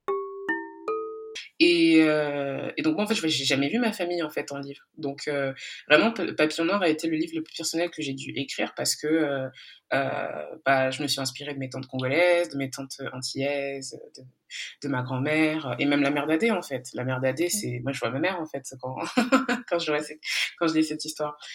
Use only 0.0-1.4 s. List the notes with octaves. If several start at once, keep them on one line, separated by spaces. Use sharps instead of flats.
G4
E4
A4